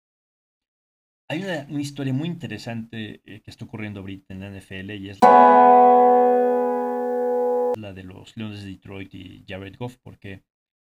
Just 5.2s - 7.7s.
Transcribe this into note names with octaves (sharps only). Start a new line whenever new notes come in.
B3 G#4 C#5 E5